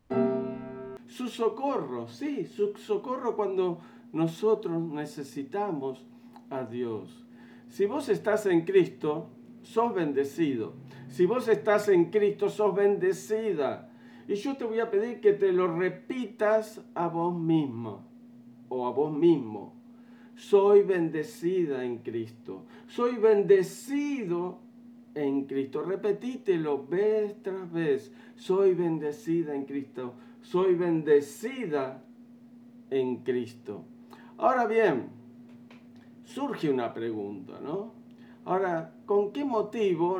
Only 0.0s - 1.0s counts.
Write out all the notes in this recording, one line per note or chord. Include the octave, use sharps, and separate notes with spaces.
C3 G3 A#3 E5